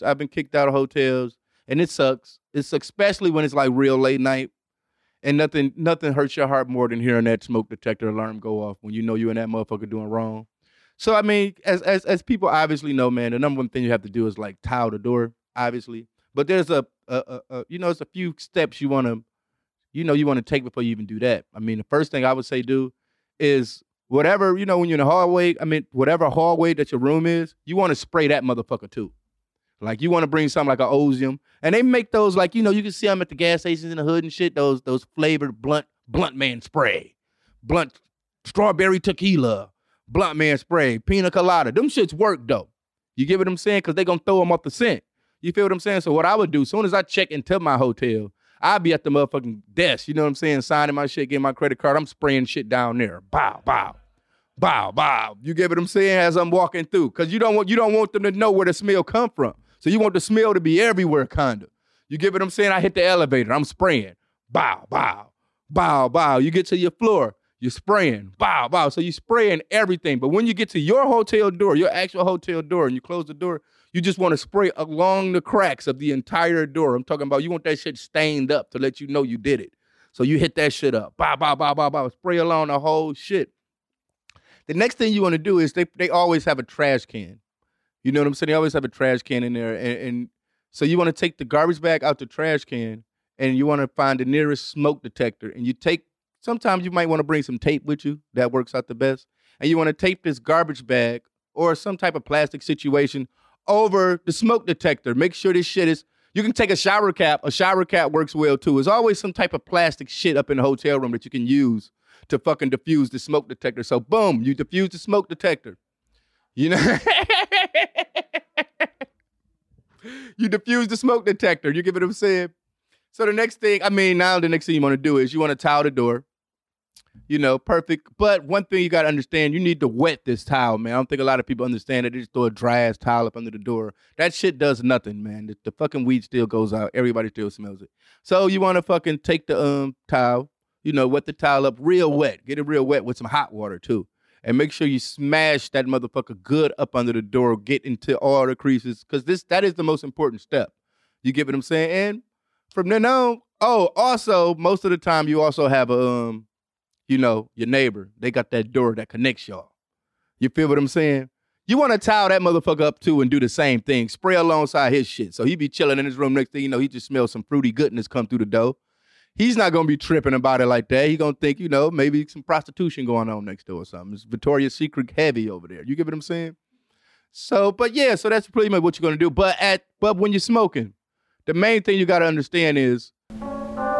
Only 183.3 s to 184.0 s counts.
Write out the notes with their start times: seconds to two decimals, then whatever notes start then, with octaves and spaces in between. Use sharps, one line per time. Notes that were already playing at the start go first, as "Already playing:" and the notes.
Already playing: A2
183.41 A#2 C#4
183.76 A#2 C4 D4